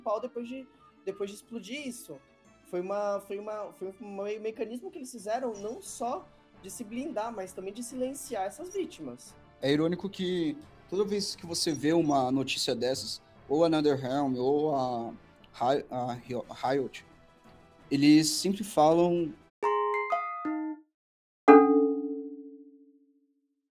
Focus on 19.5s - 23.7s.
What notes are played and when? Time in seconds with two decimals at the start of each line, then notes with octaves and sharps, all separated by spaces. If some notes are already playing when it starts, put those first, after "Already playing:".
19.63 G#4 A#5 C6
19.94 C7
20.10 F5 D#6
20.45 D#4
21.48 C#4 D4 A4 F#5